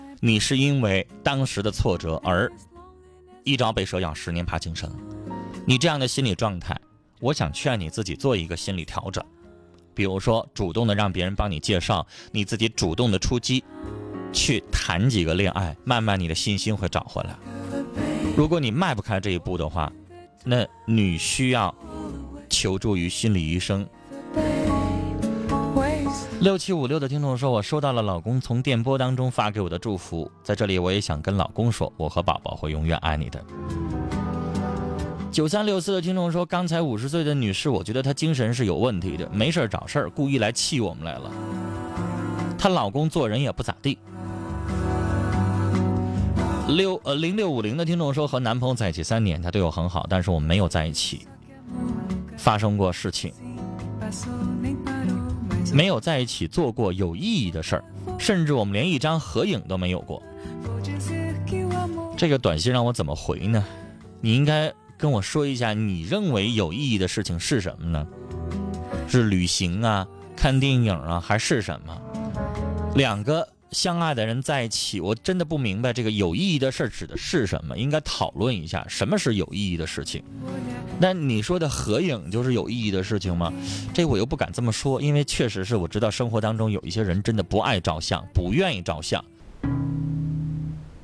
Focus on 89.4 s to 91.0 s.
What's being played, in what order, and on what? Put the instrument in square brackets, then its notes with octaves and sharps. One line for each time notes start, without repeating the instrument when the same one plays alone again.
[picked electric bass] D#2 B2 D#3 C#4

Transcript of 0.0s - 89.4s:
你是因为当时的挫折而一朝被蛇咬，十年怕井绳。你这样的心理状态，我想劝你自己做一个心理调整，比如说主动的让别人帮你介绍，你自己主动的出击，去谈几个恋爱，慢慢你的信心会找回来。如果你迈不开这一步的话，那女需要求助于心理医生。六七五六的听众说，我收到了老公从电波当中发给我的祝福，在这里我也想跟老公说，我和宝宝会永远爱你的。九三六四的听众说，刚才五十岁的女士，我觉得她精神是有问题的，没事找事儿，故意来气我们来了。她老公做人也不咋地。六呃零六五零的听众说，和男朋友在一起三年，他对我很好，但是我们没有在一起，发生过事情。没有在一起做过有意义的事儿，甚至我们连一张合影都没有过。这个短信让我怎么回呢？你应该跟我说一下，你认为有意义的事情是什么呢？是旅行啊，看电影啊，还是什么？两个相爱的人在一起，我真的不明白这个有意义的事指的是什么？应该讨论一下什么是有意义的事情。那你说的合影就是有意义的事情吗？这我又不敢这么说，因为确实是我知道生活当中有一些人真的不爱照相，不愿意照相，